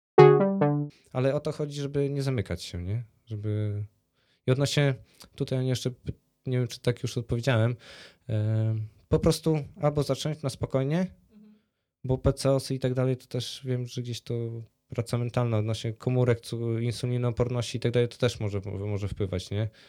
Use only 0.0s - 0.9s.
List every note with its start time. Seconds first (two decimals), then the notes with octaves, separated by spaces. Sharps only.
0.18 D3 F#4 G#4
0.40 G3
0.61 D3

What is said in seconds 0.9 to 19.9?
ale o to chodzi, żeby nie zamykać się, nie? Żeby... I odnośnie, tutaj jeszcze, nie wiem, czy tak już odpowiedziałem, e, po prostu albo zacząć na spokojnie, bo PCOS i tak dalej, to też wiem, że gdzieś to praca mentalna odnośnie komórek, insulinoporności i tak dalej, to też może, może wpływać, nie?